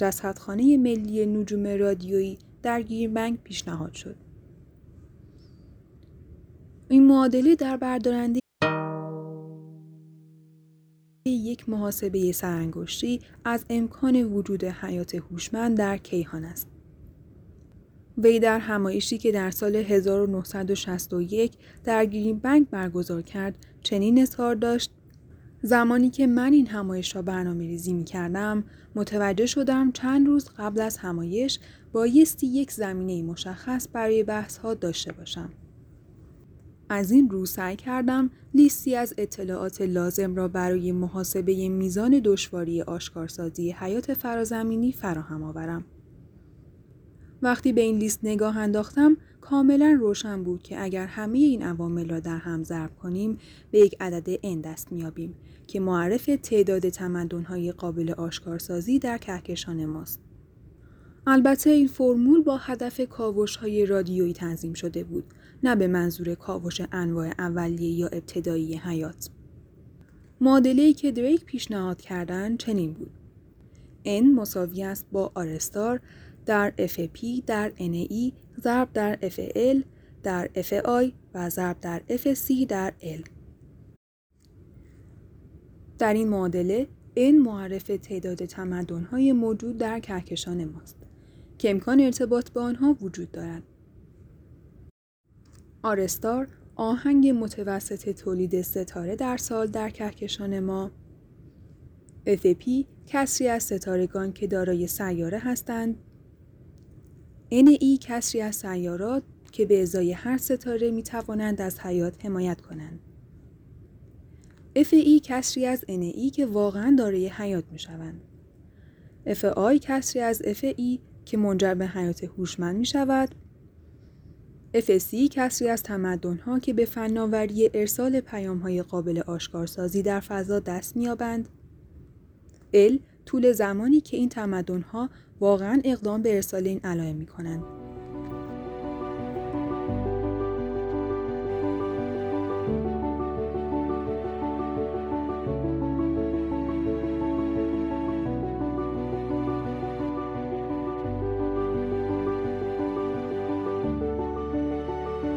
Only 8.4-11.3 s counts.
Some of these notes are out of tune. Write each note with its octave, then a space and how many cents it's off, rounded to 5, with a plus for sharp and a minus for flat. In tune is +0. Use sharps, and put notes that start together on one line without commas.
D#3 +25 G3 +0 D#5 +0